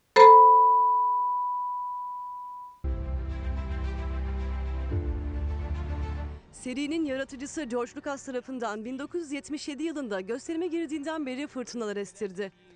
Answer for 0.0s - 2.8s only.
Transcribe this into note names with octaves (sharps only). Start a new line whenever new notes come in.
A4 C5 A#5 B5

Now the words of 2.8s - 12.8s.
Serinin yaratıcısı George Lucas tarafından 1977 yılında gösterime girdiğinden beri fırtınalar estirdi.